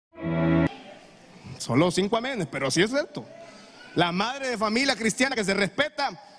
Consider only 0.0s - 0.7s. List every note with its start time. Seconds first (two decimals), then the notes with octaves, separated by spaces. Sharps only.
0.18 E2 E3 C#4 E4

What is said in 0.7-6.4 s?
Solo cinco amenes, pero sí es cierto. La madre de familia cristiana que se respeta